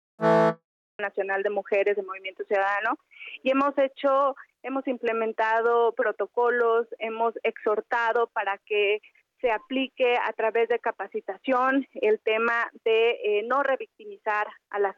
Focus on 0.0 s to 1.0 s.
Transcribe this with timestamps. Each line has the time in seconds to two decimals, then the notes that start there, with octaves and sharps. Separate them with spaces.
0.21 E3 A3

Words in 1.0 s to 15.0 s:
nacional de mujeres de Movimiento Ciudadano y hemos hecho, hemos implementado protocolos, hemos exhortado para que se aplique a través de capacitación el tema de eh, no revictimizar a las